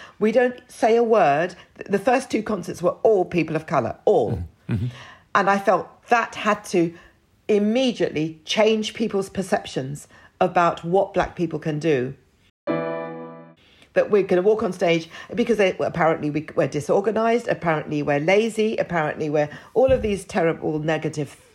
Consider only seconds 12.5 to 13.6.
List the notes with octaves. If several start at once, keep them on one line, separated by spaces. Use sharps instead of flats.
E3 B3 E4 B4 D5